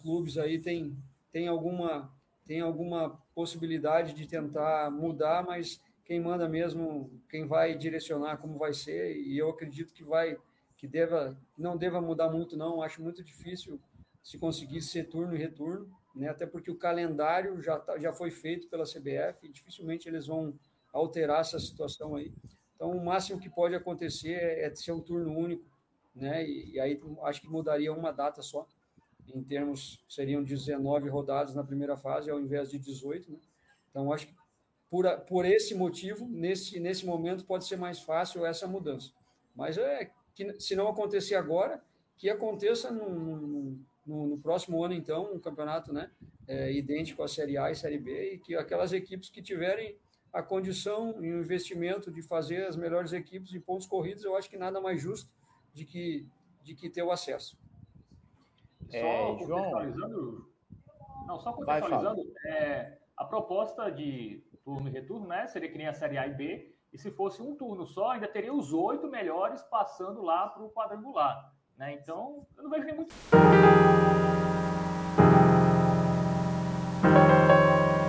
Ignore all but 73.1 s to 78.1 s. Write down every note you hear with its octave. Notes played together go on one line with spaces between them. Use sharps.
F2 D#3 G3 A#4
G#4
G4
G#4
F2 C3 D#3 G3 G#4
F2 D#3 G3 C5
C#5
C5
C#5